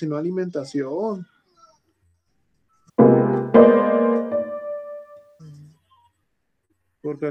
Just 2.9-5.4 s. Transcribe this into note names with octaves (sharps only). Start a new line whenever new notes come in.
C3 G#3 A#3 B3 F4
G#3 A#3 B3 C5 D5 D#5
D5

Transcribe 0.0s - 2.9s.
sino alimentación.